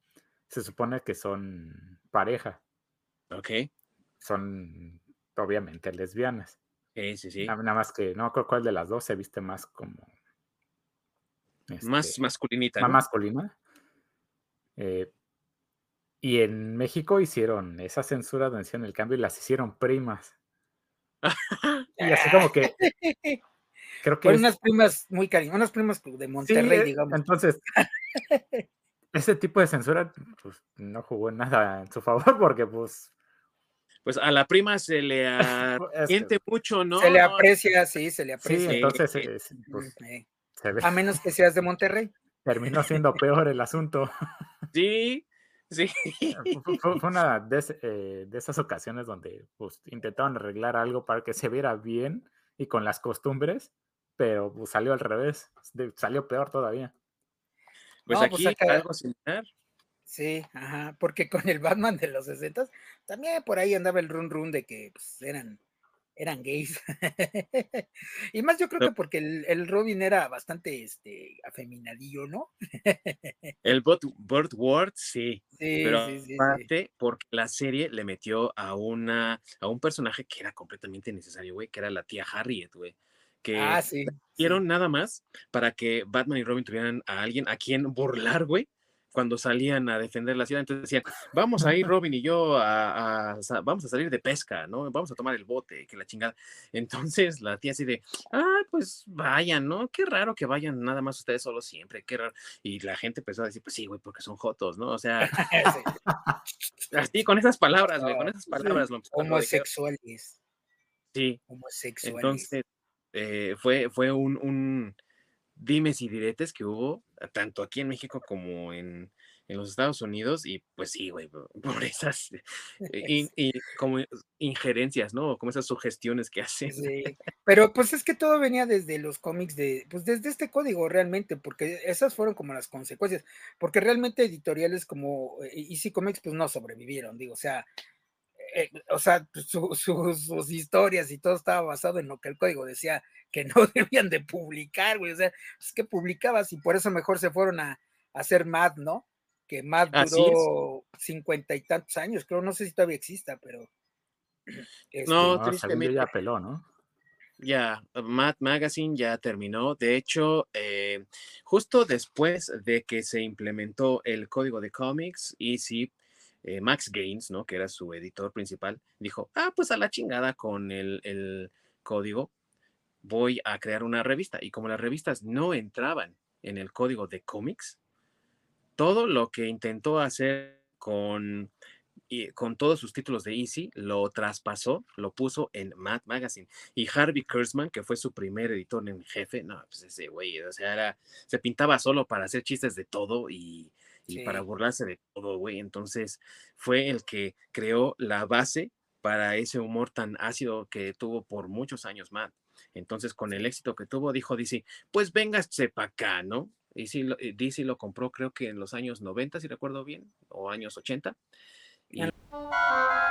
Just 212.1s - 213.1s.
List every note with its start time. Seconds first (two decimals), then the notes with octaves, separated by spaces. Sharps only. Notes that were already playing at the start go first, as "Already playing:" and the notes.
212.32 D4
212.52 F5 F#5 B5 C#6
212.70 C4 C5
212.90 F5 G#5